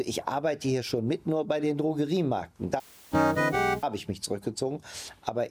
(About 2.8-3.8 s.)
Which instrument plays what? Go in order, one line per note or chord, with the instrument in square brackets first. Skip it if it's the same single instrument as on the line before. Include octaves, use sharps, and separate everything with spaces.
[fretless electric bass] F#2 D#3 [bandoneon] C#4 D#4
[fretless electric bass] D3 E3 C4 [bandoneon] B4 D#5
[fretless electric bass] B1 E3 G#3 [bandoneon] G4 F#5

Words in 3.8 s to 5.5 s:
habe ich mich zurückgezogen. Aber